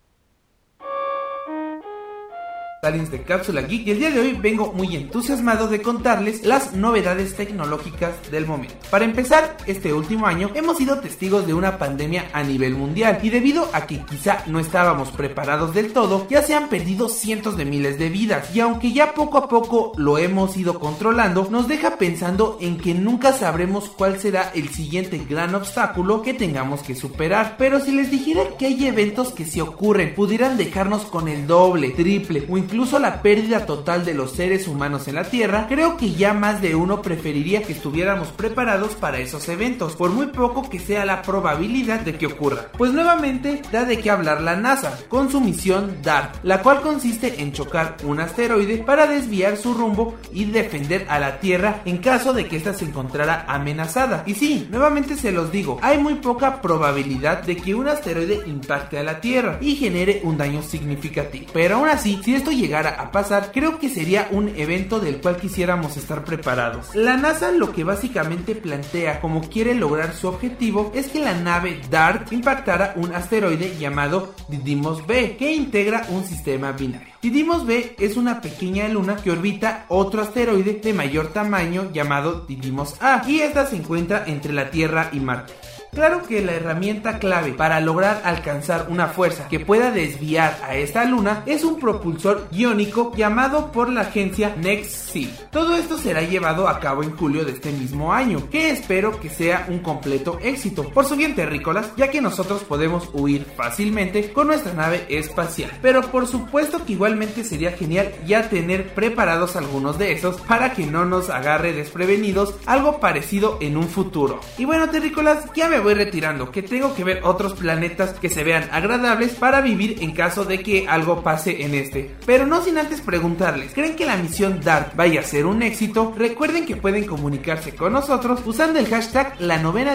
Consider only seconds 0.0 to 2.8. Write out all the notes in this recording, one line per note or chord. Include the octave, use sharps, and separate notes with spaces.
C#5 D6
D#4
G#4
F5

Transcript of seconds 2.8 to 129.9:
aliens de Cápsula Geek y el día de hoy vengo muy entusiasmado de contarles las novedades tecnológicas del momento. Para empezar, este último año hemos sido testigos de una pandemia a nivel mundial y debido a que quizá no estábamos preparados del todo, ya se han perdido cientos de miles de vidas y aunque ya poco a poco lo hemos ido controlando, nos deja pensando en que nunca sabremos cuál será el siguiente gran obstáculo que tengamos que superar. Pero si les dijera que hay eventos que si ocurren pudieran dejarnos con el doble, triple o incluso la pérdida total de los seres humanos en la Tierra, creo que ya más de uno preferiría que estuviéramos preparados para esos eventos, por muy poco que sea la probabilidad de que ocurra. Pues nuevamente da de qué hablar la NASA, con su misión DART, la cual consiste en chocar un asteroide para desviar su rumbo y defender a la Tierra en caso de que ésta se encontrara amenazada. Y sí, nuevamente se los digo, hay muy poca probabilidad de que un asteroide impacte a la Tierra y genere un daño significativo. Pero aún así, si esto llegara a pasar, creo que sería un evento del cual quisiéramos estar preparados. La NASA lo que básicamente plantea como quiere lograr su objetivo es que la nave DART impactara un asteroide llamado Didymos B, que integra un sistema binario. Didymos B es una pequeña luna que orbita otro asteroide de mayor tamaño llamado Didymos A y esta se encuentra entre la Tierra y Marte. Claro que la herramienta clave para lograr alcanzar una fuerza que pueda desviar a esta luna es un propulsor iónico llamado por la agencia NextSea. Todo esto será llevado a cabo en julio de este mismo año, que espero que sea un completo éxito. Por su bien terrícolas, ya que nosotros podemos huir fácilmente con nuestra nave espacial. Pero por supuesto que igualmente sería genial ya tener preparados algunos de esos para que no nos agarre desprevenidos algo parecido en un futuro. Y bueno terrícolas, ya me voy retirando, que tengo que ver otros planetas que se vean agradables para vivir en caso de que algo pase en este. Pero no sin antes preguntarles, ¿creen que la misión DART vaya a ser un éxito? Recuerden que pueden comunicarse con nosotros usando el hashtag la novena